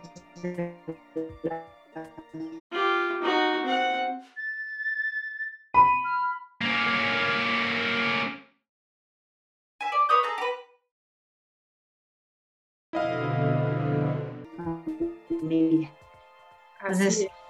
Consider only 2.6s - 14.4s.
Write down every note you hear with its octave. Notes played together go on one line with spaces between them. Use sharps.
F4 G4
D#4 F#4
C4 F#5
A6
B5 D#7
F6
A#3 C#4
E5 G#5
D5
B4 C#5 D#6 G6
G#4 A4 A#5
G4 B4
F2 B2 D3 E4 D#5 F5